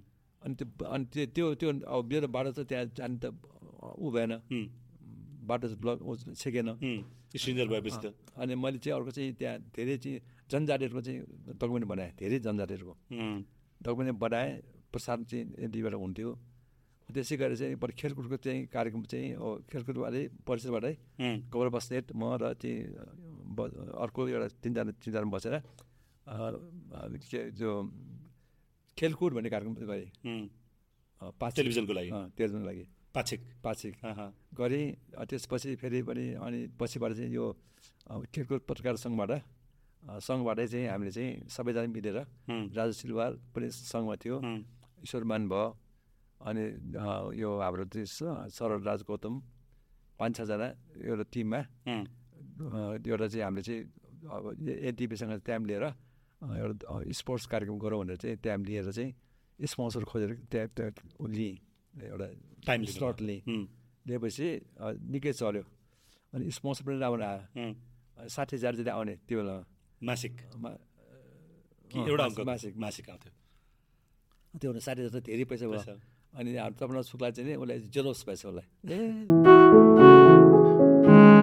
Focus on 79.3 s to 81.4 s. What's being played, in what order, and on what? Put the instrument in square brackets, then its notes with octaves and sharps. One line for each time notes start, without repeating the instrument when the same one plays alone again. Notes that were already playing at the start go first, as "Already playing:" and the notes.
Already playing: [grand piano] E3
[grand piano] E4 [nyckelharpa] F#4
[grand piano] A3
[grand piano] C#3 [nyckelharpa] F#4
[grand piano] E3
G#4
C#4
[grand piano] D#3 [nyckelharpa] G#3